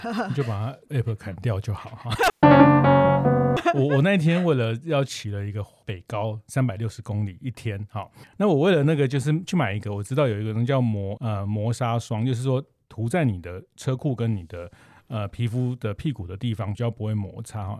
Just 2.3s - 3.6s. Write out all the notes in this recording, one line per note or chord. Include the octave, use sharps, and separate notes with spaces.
F#1 D4
C#4
F#1 D4
F#2 C#4
F#1
F#1 B3